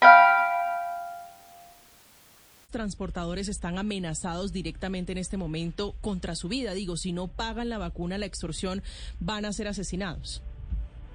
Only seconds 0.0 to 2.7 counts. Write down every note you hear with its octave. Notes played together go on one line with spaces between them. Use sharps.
F5 G5 B5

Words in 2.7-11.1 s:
transportadores están amenazados directamente en este momento contra su vida? Digo, si no pagan la vacuna, la extorsión, van a ser asesinados.